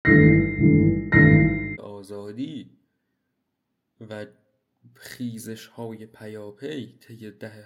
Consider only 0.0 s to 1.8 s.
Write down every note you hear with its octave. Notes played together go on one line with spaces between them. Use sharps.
G#1 G2 E3 A3 A#6 C7
G#1 G2 E3 A3
G#1 G2 E3 A3 A#6 C7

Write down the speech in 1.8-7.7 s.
آزادی و خیزش های پیاپی طی دهه